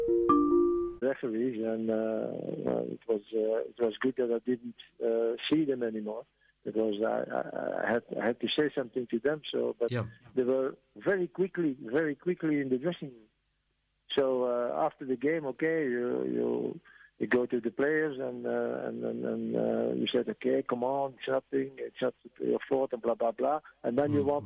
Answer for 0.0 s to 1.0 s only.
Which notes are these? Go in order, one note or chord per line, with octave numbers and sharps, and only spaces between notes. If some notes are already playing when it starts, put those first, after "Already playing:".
Already playing: A#4
F4
D4 D6
F4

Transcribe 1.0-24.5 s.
referees, and uh, uh, it was uh, it was good that I didn't uh, see them anymore because I, I, I had I had to say something to them. So, but Yeah. they were very quickly, very quickly in the dressing room. So uh, after the game, okay, you you you go to the players and uh, and and, and uh, you said, okay, come on, it's nothing, it's not your fault, and blah blah blah. And then you want